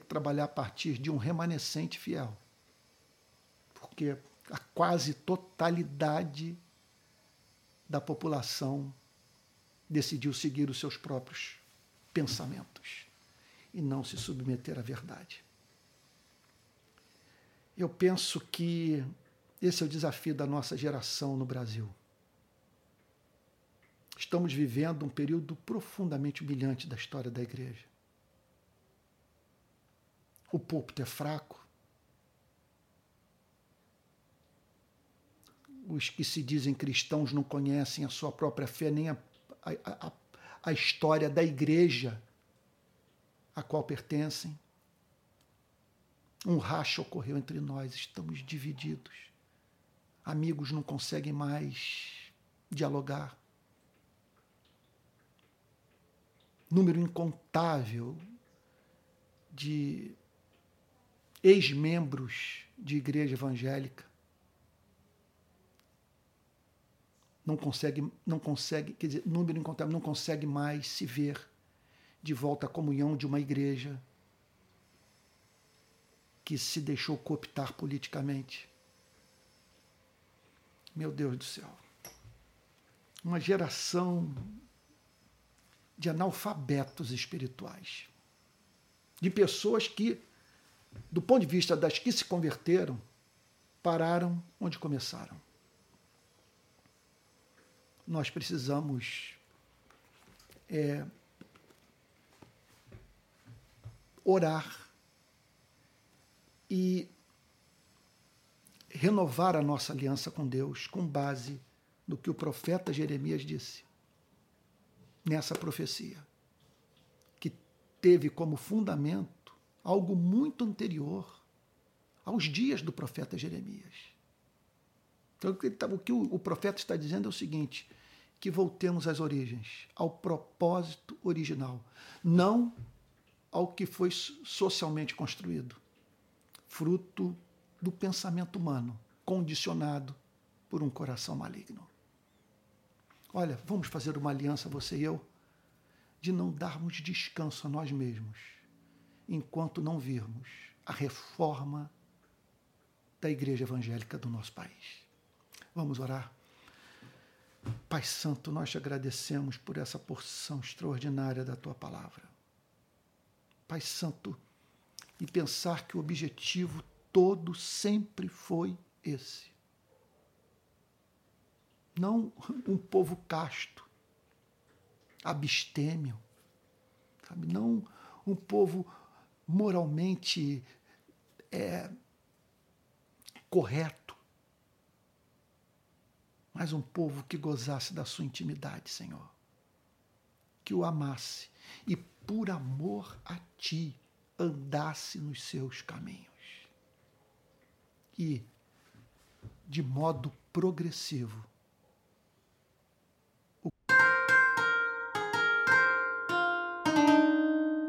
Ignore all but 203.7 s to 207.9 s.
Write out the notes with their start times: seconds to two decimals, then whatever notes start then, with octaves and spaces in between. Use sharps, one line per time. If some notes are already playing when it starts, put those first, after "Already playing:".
203.89 C5
203.99 A#4
204.28 C5
204.57 A#4
205.15 G#4
205.33 A#4
205.67 A#4 C5
206.29 F4
206.85 D#4
206.96 D4
207.07 D#4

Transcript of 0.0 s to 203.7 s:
que trabalhar a partir de um remanescente fiel. Porque a quase totalidade da população decidiu seguir os seus próprios pensamentos e não se submeter à verdade. Eu penso que esse é o desafio da nossa geração no Brasil. Estamos vivendo um período profundamente humilhante da história da igreja. O púlpito é fraco. Os que se dizem cristãos não conhecem a sua própria fé nem a a, a, a história da igreja a qual pertencem. Um racha ocorreu entre nós, estamos divididos. Amigos não conseguem mais dialogar. número incontável de ex-membros de igreja evangélica não consegue, não consegue, quer dizer, número incontável, não consegue mais se ver de volta à comunhão de uma igreja que se deixou cooptar politicamente. Meu Deus do céu. Uma geração de analfabetos espirituais. De pessoas que, do ponto de vista das que se converteram, pararam onde começaram nós precisamos é, orar e renovar a nossa aliança com Deus com base no que o profeta Jeremias disse nessa profecia, que teve como fundamento algo muito anterior aos dias do profeta Jeremias. Então, o que o profeta está dizendo é o seguinte: que voltemos às origens, ao propósito original, não ao que foi socialmente construído, fruto do pensamento humano, condicionado por um coração maligno. Olha, vamos fazer uma aliança, você e eu, de não darmos descanso a nós mesmos, enquanto não virmos a reforma da igreja evangélica do nosso país. Vamos orar. Pai Santo, nós te agradecemos por essa porção extraordinária da tua palavra. Pai Santo, e pensar que o objetivo todo sempre foi esse. Não um povo casto, abstêmio, sabe? não um povo moralmente é, correto, mas um povo que gozasse da sua intimidade, Senhor. Que o amasse e, por amor a ti, andasse nos seus caminhos. E, de modo progressivo, o